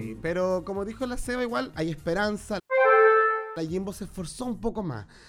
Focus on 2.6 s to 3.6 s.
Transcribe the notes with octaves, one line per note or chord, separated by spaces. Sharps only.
C5
G5
A4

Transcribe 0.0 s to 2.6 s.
pero como dijo la Seba, igual hay esperanza.